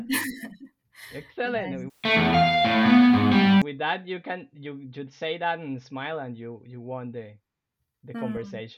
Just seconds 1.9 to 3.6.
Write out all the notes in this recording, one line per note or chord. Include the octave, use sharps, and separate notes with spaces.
A3
E2
F5
A2
B3
G#2
G3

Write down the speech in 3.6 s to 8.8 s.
Yes. With that, you can you should say that and smile, and you you won the the Mm,